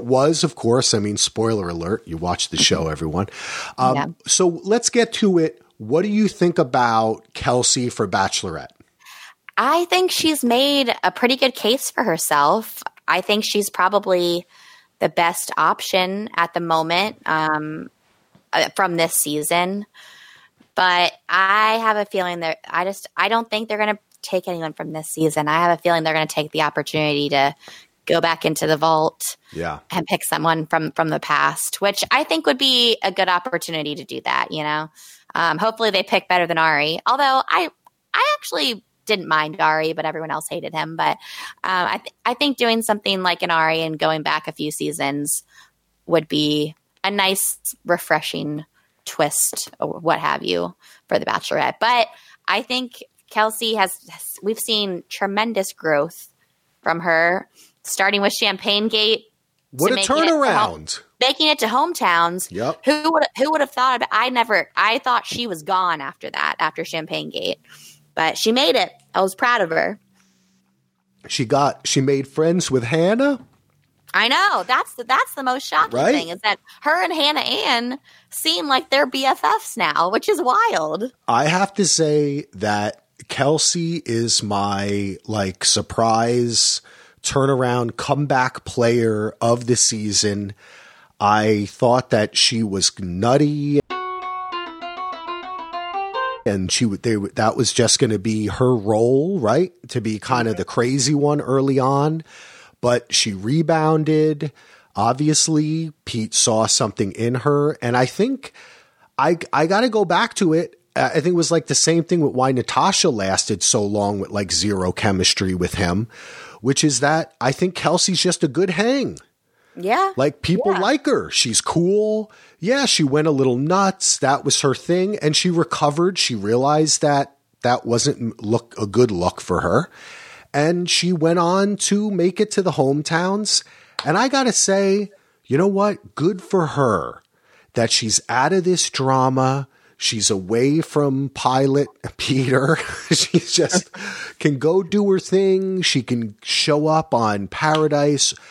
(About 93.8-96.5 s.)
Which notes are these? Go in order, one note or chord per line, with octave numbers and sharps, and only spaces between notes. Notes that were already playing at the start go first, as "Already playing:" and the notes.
F#4
F#4
F4
E4
F4
F#4
E4
F4
F#4
E4
F4
G4
A#4 C5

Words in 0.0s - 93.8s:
was, of course, I mean, spoiler alert, you watched the show, everyone. Um, Yeah. So let's get to it. What do you think about Kelsey for Bachelorette? I think she's made a pretty good case for herself. I think she's probably the best option at the moment um, uh, from this season. But I have a feeling that I just I don't think they're going to take anyone from this season. I have a feeling they're going to take the opportunity to go back into the vault Yeah. and pick someone from from the past, which I think would be a good opportunity to do that. You know, um, hopefully they pick better than Ari. Although I I actually didn't mind Ari, but everyone else hated him. But um, I th- I think doing something like an Ari and going back a few seasons would be a nice, refreshing twist or what have you for the Bachelorette. But I think Kelsey has we've seen tremendous growth from her, starting with Champagne Gate What a it home- turnaround. making it to hometowns. Yep. Who would who would have thought it? I never I thought she was gone after that, after Champagne Gate. But she made it. I was proud of her. She got, she made friends with Hannah. I know. That's the that's the most shocking Right? thing is that her and Hannah Ann seem like they're BFFs now, which is wild. I have to say that Kelsey is my like surprise turnaround comeback player of the season. I thought that she was nutty